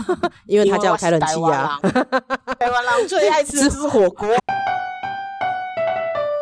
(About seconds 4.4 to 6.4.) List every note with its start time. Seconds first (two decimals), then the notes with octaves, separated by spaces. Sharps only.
4.49 G5
4.67 F#5
5.03 G5
5.41 F#5
5.77 E5
5.87 F#5
5.96 E5
6.15 D5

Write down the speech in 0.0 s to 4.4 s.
因为他家有开冷气啊。台湾狼最爱吃吃火锅。